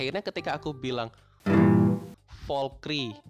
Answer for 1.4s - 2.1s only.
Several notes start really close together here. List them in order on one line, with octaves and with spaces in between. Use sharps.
G2 E3 C#3 A#2